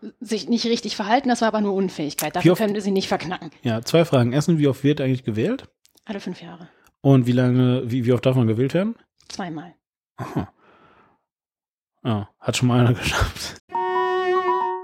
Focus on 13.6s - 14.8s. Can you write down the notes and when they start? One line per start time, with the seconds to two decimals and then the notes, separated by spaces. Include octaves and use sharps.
13.74 F#4 A#5
13.95 B5
14.36 C#6
14.48 B5
14.61 A#5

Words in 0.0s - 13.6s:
sich nicht richtig verhalten, das war aber nur Unfähigkeit. Dafür können wir sie nicht verknacken. Ja, zwei Fragen. Erstens, wie oft wird eigentlich gewählt? Alle fünf Jahre. Und wie lange, wie, wie oft darf man gewählt werden? Zweimal. Aha. Oh, hat schon mal einer geschafft.